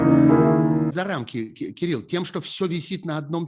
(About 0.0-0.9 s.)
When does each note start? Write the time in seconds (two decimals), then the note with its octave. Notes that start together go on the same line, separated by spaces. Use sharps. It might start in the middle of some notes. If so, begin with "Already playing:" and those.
Already playing: E2 C#3 E3 A#3 D#4
0.29 D#3 A#3 E4 G#4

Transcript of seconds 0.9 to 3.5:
за рамки, Кирилл? Тем, что все висит на одном